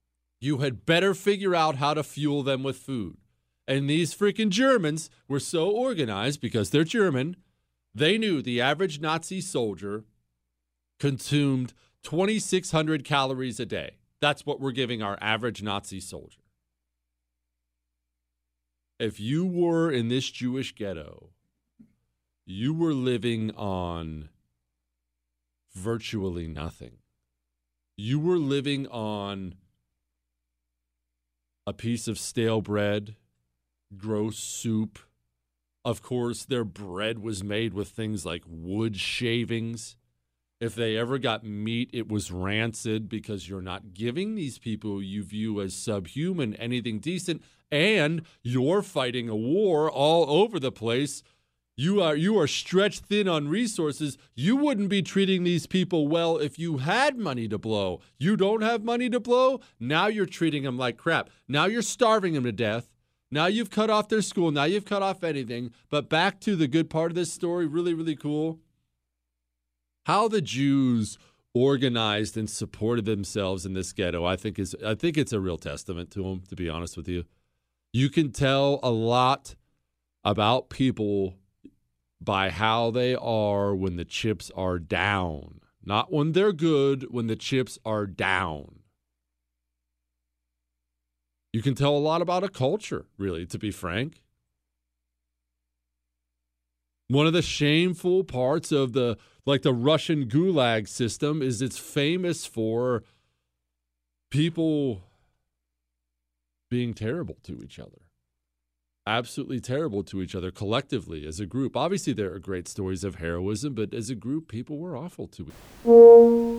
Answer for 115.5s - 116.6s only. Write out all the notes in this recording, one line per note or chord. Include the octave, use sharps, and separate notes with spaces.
A#3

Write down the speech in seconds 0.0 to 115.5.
you had better figure out how to fuel them with food. And these freaking Germans were so organized because they're German, they knew the average Nazi soldier consumed 2,600 calories a day. That's what we're giving our average Nazi soldier if you were in this Jewish ghetto, you were living on virtually nothing. You were living on a piece of stale bread, gross soup. Of course, their bread was made with things like wood shavings. If they ever got meat, it was rancid because you're not giving these people you view as subhuman anything decent and you're fighting a war all over the place. You are you are stretched thin on resources. You wouldn't be treating these people well if you had money to blow. You don't have money to blow. Now you're treating them like crap. Now you're starving them to death. Now you've cut off their school. Now you've cut off anything. But back to the good part of this story, really really cool. How the Jews organized and supported themselves in this ghetto, I think is I think it's a real testament to them to be honest with you. You can tell a lot about people by how they are when the chips are down, not when they're good, when the chips are down. You can tell a lot about a culture, really, to be frank. One of the shameful parts of the like the Russian gulag system is it's famous for people being terrible to each other. Absolutely terrible to each other collectively as a group. Obviously, there are great stories of heroism, but as a group, people were awful to